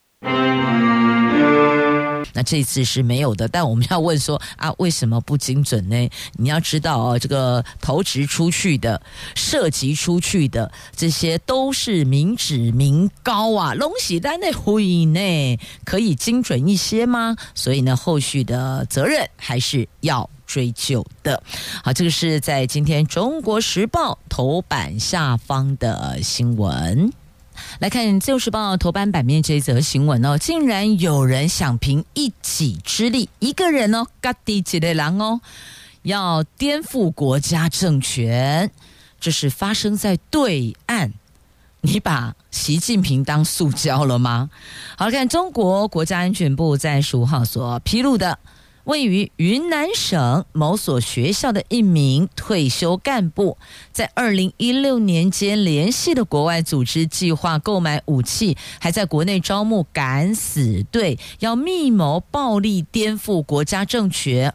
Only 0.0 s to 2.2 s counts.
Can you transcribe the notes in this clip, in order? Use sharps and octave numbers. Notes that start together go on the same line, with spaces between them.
C3 C4
A#2 A#3
D3 D4